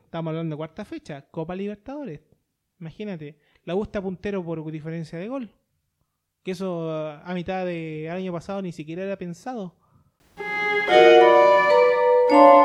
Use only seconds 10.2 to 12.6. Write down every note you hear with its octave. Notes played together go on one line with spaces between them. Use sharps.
G#4
F4 F#4 A#4 D#5 F#5
D5 B5
B4 A#5
D4 C#5 F5 C6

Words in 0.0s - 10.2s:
Estamos hablando de cuarta fecha. Copa Libertadores. Imagínate. La está puntero por diferencia de gol. Que eso a mitad del año pasado ni siquiera era pensado.